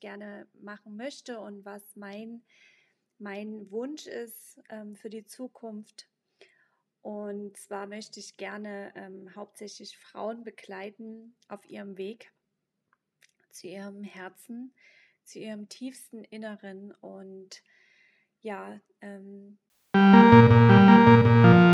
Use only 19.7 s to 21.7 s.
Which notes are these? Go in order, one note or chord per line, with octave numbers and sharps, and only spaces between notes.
G3
A#3
A#2
A#2
G3
A#3
A#2
A#2
F3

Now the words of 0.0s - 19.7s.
gerne machen möchte und was mein mein Wunsch ist ähm, für die Zukunft. Und zwar möchte ich gerne ähm, hauptsächlich Frauen begleiten auf ihrem Weg zu ihrem Herzen, zu ihrem tiefsten Inneren. Und ja, ähm,